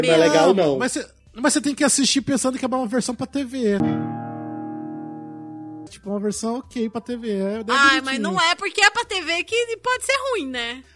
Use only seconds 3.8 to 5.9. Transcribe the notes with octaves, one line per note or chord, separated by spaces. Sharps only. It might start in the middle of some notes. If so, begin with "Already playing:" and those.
Already playing: A#2 D#3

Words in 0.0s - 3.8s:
fiquei não é legal, não. Mas você, mas você tem que assistir pensando que é uma versão pra TV.